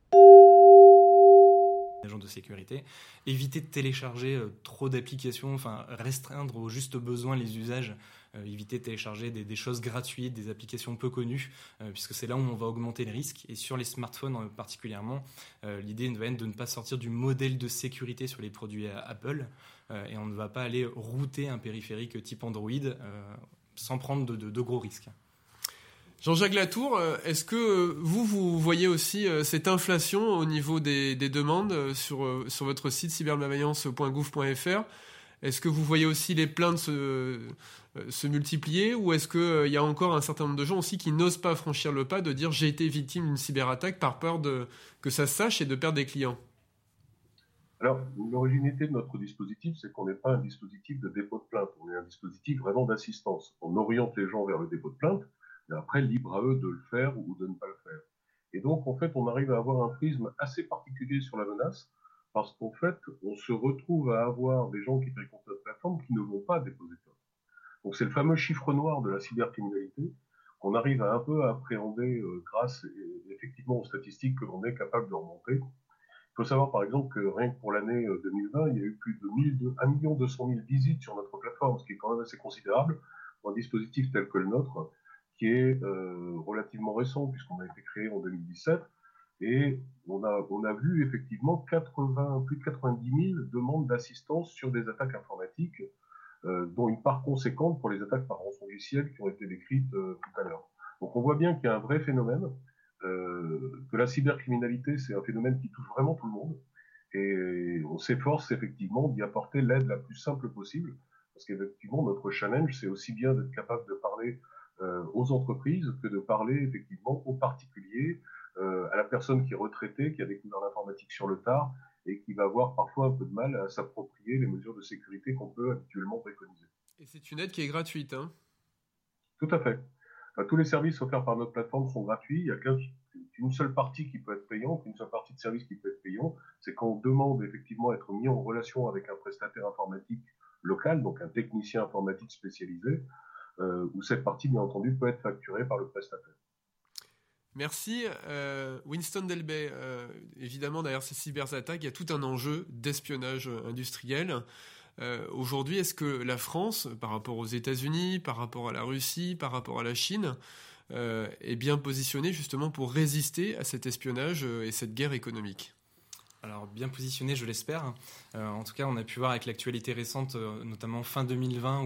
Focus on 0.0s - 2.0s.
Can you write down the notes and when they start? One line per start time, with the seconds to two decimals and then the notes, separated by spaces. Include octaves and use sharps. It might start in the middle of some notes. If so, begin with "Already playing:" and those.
0.13 G4 F5